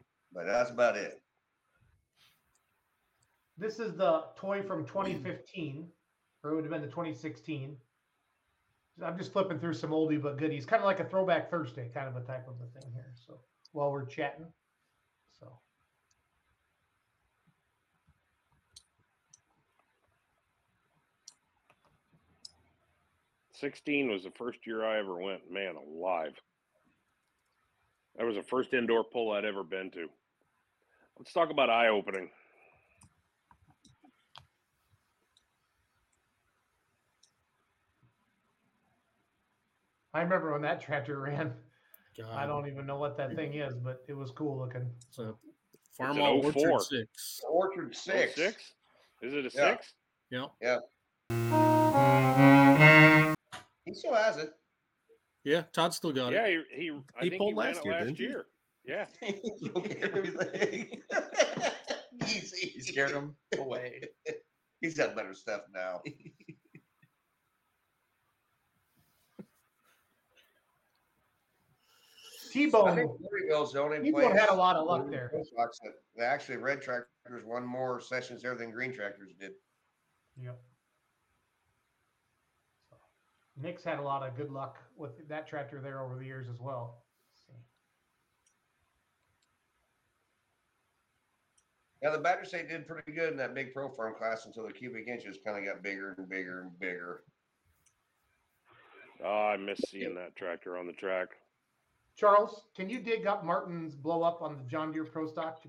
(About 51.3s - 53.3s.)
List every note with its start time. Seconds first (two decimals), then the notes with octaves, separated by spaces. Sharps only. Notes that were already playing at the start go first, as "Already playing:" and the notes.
Already playing: A#2
51.51 D#4
51.93 C3 C#4
52.22 C4
52.36 C#3
52.51 C#4
52.78 D#3 D#4